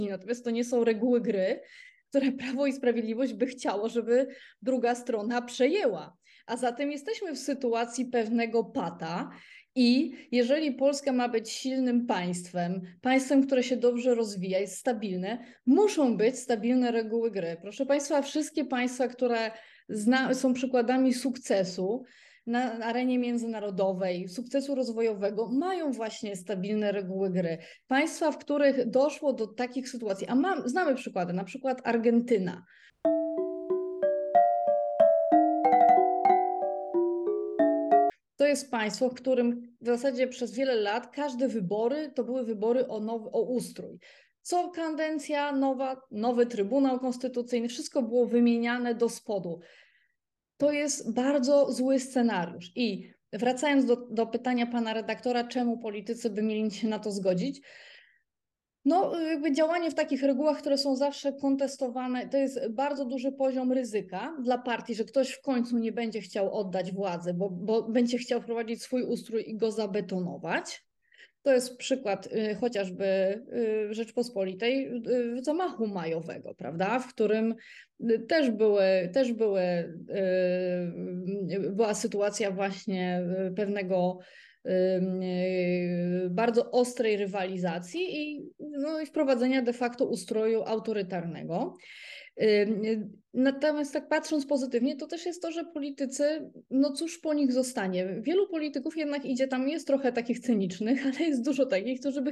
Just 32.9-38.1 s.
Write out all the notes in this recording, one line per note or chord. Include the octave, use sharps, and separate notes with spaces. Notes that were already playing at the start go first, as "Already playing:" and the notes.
D#4 E5
F#4
F#4
D5
D5 F5
D5
D5 E5
D#4 F5
B4 G5
F#5
F5
F#5
F#4
G5
F#4 F#5
D5
F4
G#4
D4 E5
G#4 F5